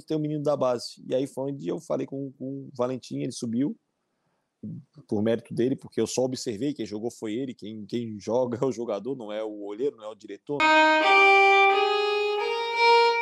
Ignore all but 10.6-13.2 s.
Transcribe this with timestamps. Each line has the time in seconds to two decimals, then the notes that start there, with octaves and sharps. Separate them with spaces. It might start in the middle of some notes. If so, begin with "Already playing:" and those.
Already playing: D#4
11.02 G4
11.71 G#4
12.39 A#4
12.75 A#4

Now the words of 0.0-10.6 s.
tem um menino da base. E aí foi onde eu falei com, com o Valentim, ele subiu, por mérito dele, porque eu só observei, quem jogou foi ele, quem, quem joga é o jogador, não é o olheiro, não é o diretor,